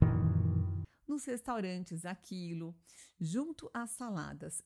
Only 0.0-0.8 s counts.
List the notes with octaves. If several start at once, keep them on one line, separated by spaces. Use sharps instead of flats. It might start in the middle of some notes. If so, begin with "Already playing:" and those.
F#2 A#2 D#3 E3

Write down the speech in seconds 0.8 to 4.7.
nos restaurantes a quilo, junto às saladas.